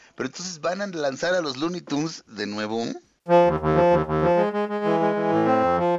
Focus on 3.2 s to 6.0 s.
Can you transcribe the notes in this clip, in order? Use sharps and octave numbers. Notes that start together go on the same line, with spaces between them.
F3
D#2
D#2
F3
D#2
D#2
F3
G#3
G#3
G#3
E3
G#3
E3
A2
C4
F2
F3